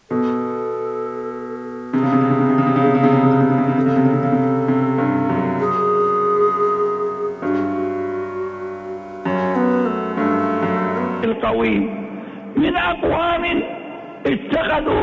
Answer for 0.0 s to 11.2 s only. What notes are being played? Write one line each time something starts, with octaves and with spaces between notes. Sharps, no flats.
B2 A4
C3 G#4
C#3
C3
C#3
C3
C#3
C3
C#3
C3
C#3
C3
C#3
C3
C#3
C3
C#3
C3
C#3
C3
C#3
C3 A4
C#3
C3
C#3
C3
C#3
C3
C3
G2
F#2
G#4
G2 F#4
F#2 C#4
B3
A3
G2 A3
F#2
B3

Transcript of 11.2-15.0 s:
القويم. من أقوام اتخذوا